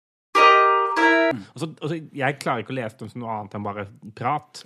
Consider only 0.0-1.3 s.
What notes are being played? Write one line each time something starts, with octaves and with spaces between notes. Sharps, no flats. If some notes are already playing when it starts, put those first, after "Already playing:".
G4 A#4 D#5
E4 A#4 E5